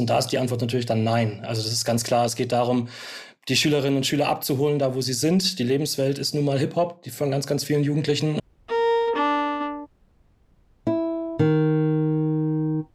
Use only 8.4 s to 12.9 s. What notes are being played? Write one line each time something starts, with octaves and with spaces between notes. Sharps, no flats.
A#4
D4
E4
D#3